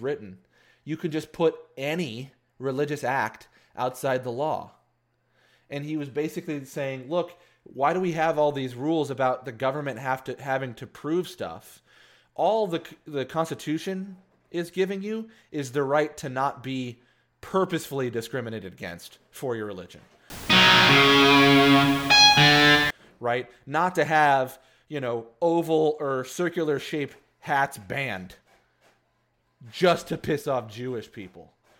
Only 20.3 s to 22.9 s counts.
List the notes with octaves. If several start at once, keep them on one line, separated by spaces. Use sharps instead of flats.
F#3 D#4
C#3
G#5
D3